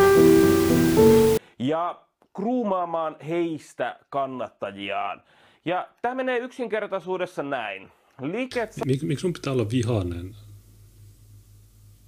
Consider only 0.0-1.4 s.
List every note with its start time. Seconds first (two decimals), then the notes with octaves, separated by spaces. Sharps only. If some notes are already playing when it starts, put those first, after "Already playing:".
Already playing: F#2 G4
0.15 E3 B3 E4
0.42 F#2
0.69 E3 B3 E4
0.97 F#1 A4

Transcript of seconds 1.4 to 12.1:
Ja kruumaamaan heistä kannattajiaan. Ja tämä menee yksinkertaisuudessa näin. Liikkeet... Mik, miksi sun pitää olla vihainen